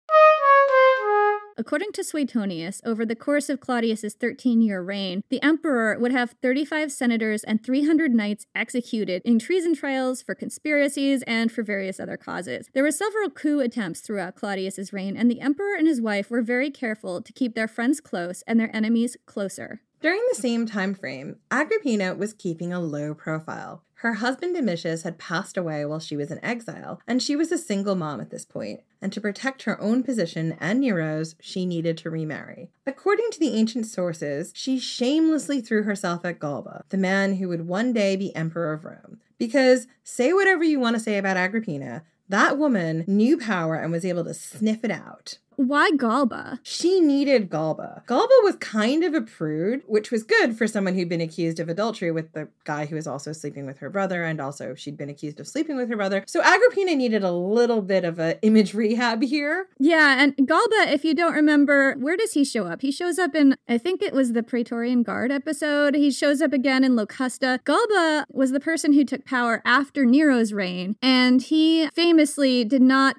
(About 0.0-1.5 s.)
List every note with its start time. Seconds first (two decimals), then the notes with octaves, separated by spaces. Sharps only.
0.11 D#5
0.41 C#5
0.70 C5
0.99 G#4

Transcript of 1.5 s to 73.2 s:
According to Suetonius, over the course of Claudius's 13 year reign, the emperor would have 35 senators and 300 knights executed in treason trials for conspiracies and for various other causes. There were several coup attempts throughout Claudius's reign, and the emperor and his wife were very careful to keep their friends close and their enemies closer. During the same time frame, Agrippina was keeping a low profile. Her husband Domitius had passed away while she was in exile, and she was a single mom at this point. And to protect her own position and Nero's, she needed to remarry. According to the ancient sources, she shamelessly threw herself at Galba, the man who would one day be emperor of Rome. Because, say whatever you want to say about Agrippina, that woman knew power and was able to sniff it out. Why Galba? She needed Galba. Galba was kind of a prude, which was good for someone who'd been accused of adultery with the guy who was also sleeping with her brother, and also she'd been accused of sleeping with her brother. So Agrippina needed a little bit of a image rehab here. Yeah, and Galba, if you don't remember, where does he show up? He shows up in, I think it was the Praetorian Guard episode. He shows up again in Locusta. Galba was the person who took power after Nero's reign, and he famously did not